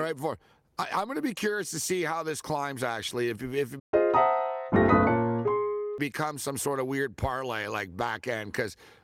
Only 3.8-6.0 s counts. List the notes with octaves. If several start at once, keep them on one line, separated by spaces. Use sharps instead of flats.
F4 G#4 C5 D#5
C5 E5 F#5 A5 A#5 D#6
F#1 B1 A3 F4 G4 A#6
F#1 B1 A3 B4 D#6 B6
A#2 A#3 C#5 A5 F#6 C#7
G#4 C6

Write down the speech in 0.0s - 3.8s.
right before. I, I'm going to be curious to see how this climbs actually, if if it